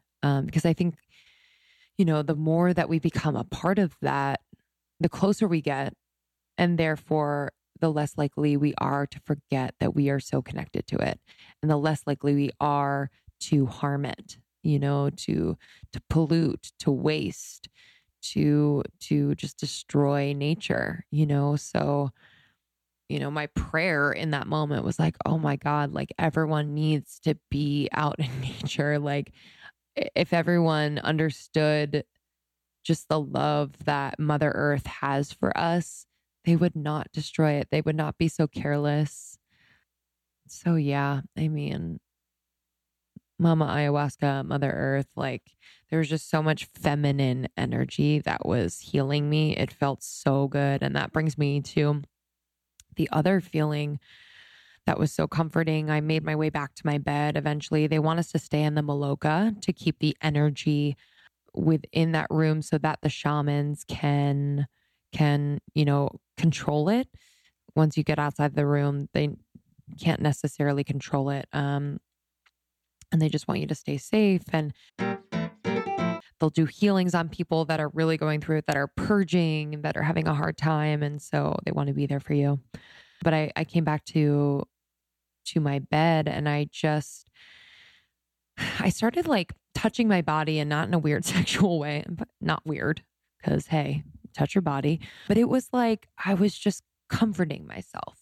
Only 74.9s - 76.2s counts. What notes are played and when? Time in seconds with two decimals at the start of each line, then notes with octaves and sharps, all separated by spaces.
74.99 A#2 G3 A#3
75.32 E2 E3 A3
75.64 A#2 G3 A#3 A#4
75.76 A4
75.86 G4
75.97 A2 F3 A3 E4